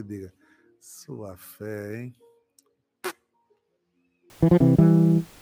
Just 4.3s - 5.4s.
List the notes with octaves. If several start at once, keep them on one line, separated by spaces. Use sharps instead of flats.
E3
F3
C3 E3
E3 G3